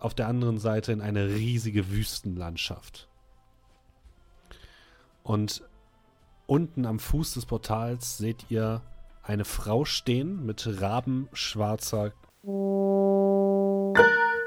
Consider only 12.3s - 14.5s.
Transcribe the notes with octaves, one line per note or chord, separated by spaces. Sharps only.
G3
A#4 F#6 A6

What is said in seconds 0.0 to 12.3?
auf der anderen Seite in eine riesige Wüstenlandschaft. Und unten am Fuß des Portals seht ihr eine Frau stehen mit rabenschwarzer